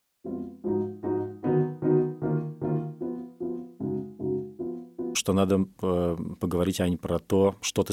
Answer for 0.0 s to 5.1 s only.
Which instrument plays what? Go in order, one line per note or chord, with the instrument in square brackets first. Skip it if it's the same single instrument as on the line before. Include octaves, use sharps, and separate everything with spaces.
[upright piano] F2 F3 G#3 B3 F4
G#2 F3 G#3 D#4 F#4
G#2 F3 G#3 D#4 F#4
D#3 F#3 B3 D#4 F#4
D#3 F#3 B3 D#4 F#4
D#3 A#3 F4
D#3 A#3 F4
F3 B3 F4
F3 B3 F4
F#2 C#3 G#3 D#4 F#4
F#2 C#3 G#3 D#4 F#4
F3 B3 F4
F3 B3 F4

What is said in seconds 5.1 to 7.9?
что надо поговорить, Ань, про то, что ты,